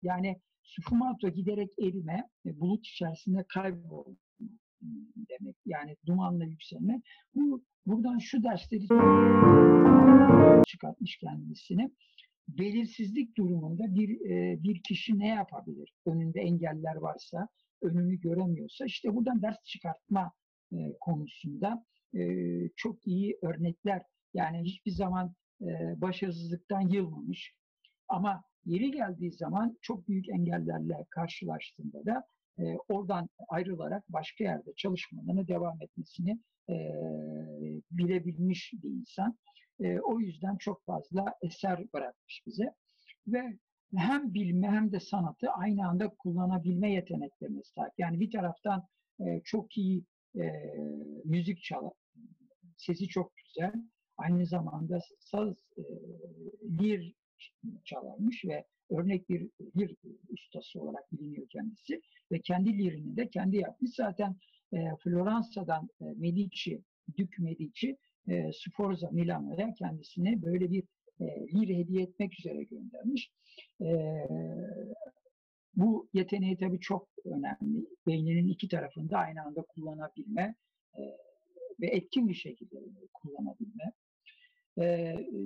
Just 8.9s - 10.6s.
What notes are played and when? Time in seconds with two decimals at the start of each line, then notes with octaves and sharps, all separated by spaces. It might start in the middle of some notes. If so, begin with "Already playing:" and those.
Already playing: A#3
8.99 G2
9.42 D3 F3
9.85 G2 C4
9.99 C4
10.07 C#4
10.28 D3 F3 A#3
10.40 D#4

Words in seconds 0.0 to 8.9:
yani sufumato giderek erime, bulut içerisinde kaybolma demek. Yani dumanla yükselme. Bu buradan şu dersleri